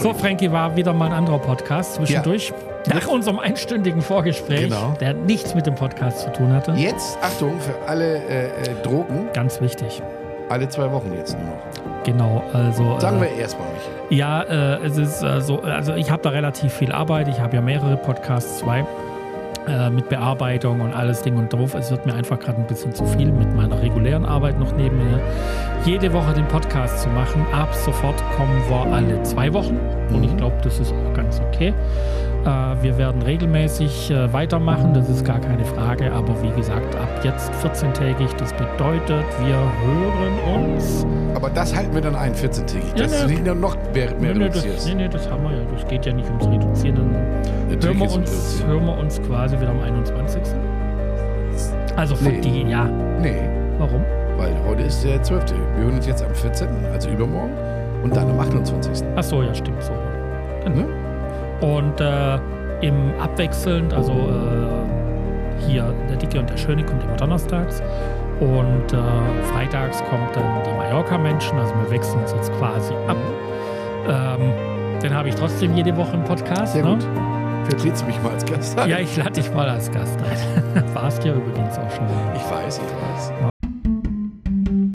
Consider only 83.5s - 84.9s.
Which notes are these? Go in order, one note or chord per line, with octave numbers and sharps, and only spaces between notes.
B3
A3
G#3
G3
G3